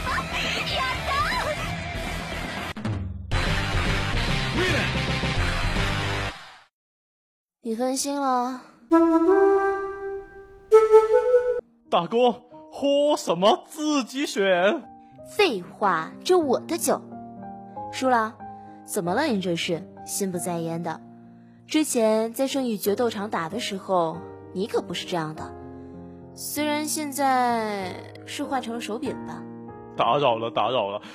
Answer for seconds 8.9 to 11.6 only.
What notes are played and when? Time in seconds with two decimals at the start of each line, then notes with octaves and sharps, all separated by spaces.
8.91 E4
9.10 E4
9.26 F#4
9.31 G4
10.72 A4
10.92 A4
11.12 B4
11.32 B4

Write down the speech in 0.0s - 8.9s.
你分心了，